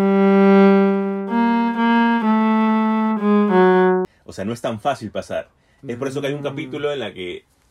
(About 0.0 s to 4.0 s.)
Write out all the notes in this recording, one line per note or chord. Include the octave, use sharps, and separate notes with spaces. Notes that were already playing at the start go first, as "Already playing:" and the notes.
Already playing: G3
A#3
A#3
A3
G#3
F#3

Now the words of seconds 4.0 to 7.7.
O sea, no es tan fácil pasar. Es por eso que hay un Mm. capítulo en la que